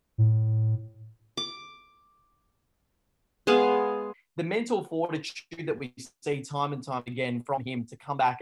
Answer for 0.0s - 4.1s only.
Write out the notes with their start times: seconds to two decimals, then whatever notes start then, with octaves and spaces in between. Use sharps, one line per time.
0.18 A2
1.37 D6
3.47 G#3 B3 G#4 F5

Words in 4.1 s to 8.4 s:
the mental fortitude that we see time and time again from him to come back